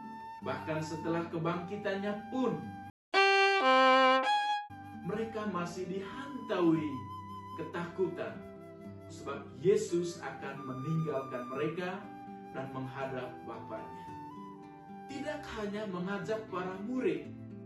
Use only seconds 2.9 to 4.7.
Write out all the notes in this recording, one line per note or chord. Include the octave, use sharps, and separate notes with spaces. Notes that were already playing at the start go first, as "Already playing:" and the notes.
G4
C4
G#5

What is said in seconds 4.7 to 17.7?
mereka masih dihantaui ketakutan sebab Yesus akan meninggalkan mereka dan menghadap Bapaknya. Tidak hanya mengajak para murid